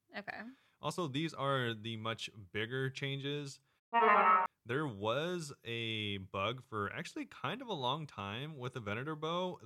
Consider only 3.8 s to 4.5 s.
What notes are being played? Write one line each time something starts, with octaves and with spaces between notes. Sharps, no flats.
A#3
A3
G#3
G3
F#3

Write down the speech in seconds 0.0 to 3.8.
Okay. Also, these are the much bigger changes.